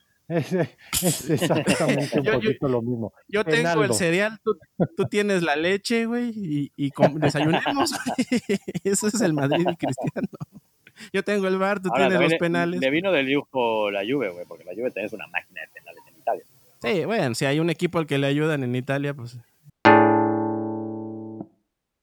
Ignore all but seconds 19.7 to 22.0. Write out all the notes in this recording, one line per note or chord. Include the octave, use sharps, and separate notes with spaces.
A2 D4 G#4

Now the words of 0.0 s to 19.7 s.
Es, exactamente un poquito lo mismo. Yo tengo el cereal, tú, tienes la leche, güey, y, y desayunemos. Eso es el Madrid y Cristiano. Yo tengo el bar, tú tienes los penales. Le vino del lujo la Juve, güey, porque la Juve tenés una máquina de penales en Italia. Sí, bueno, si hay un equipo al que le ayudan en Italia, pues